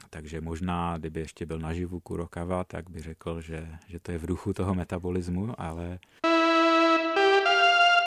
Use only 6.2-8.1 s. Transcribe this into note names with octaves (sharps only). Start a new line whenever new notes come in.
E4
G4
F5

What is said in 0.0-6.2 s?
Takže možná, kdyby ještě byl naživu Kurokava, tak by řekl, že, že to je v duchu toho metabolismu, ale